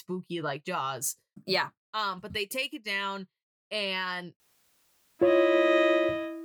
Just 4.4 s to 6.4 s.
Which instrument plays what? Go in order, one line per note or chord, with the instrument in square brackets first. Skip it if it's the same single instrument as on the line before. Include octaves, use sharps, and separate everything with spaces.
[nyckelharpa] E4 D#5 [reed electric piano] F4 C#5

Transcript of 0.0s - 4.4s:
spooky like Jaws. Yeah. Um, but they take it down, and